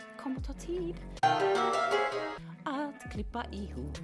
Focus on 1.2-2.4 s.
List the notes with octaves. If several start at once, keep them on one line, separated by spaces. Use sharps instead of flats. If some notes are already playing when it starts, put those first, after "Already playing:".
D#3 A3 F4 G5
G3
A#3 F#4 E5
E5 F5
C#4 G#4 C5
D#4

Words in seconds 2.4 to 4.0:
att klippa ihop.